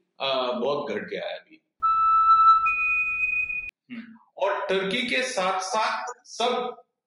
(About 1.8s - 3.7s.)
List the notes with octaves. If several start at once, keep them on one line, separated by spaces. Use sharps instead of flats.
E6
D#7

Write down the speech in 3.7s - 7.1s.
हम्म, और टर्की के साथ साथ सब